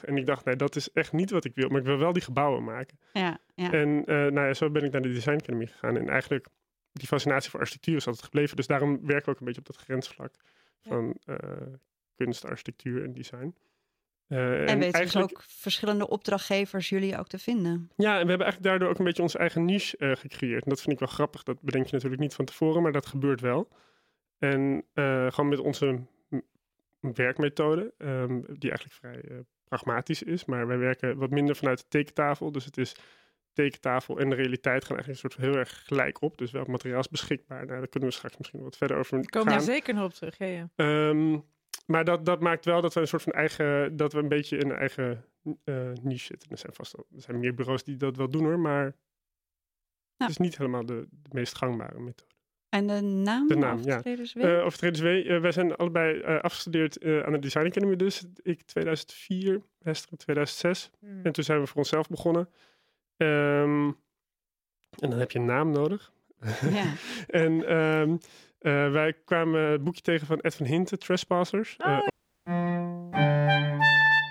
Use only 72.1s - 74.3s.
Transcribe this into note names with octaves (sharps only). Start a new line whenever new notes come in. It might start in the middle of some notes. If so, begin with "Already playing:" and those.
F3
D3 G5
G5
A5